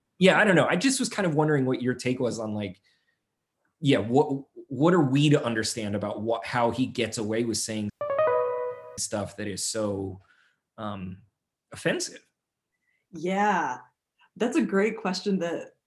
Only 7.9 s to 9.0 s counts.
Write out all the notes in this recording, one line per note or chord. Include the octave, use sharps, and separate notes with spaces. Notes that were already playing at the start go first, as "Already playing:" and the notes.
D5
C#5
D#5
B4